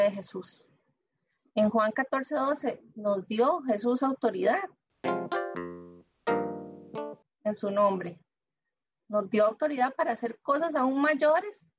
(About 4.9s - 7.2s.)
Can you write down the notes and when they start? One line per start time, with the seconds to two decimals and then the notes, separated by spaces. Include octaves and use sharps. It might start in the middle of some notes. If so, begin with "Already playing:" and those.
5.04 C3 F3 F#3 G#3 F4
5.32 F4 G4 C5 D5
5.56 F2
6.27 G2 D#3 F3 A#3 A#4 D#5
6.95 A3 D4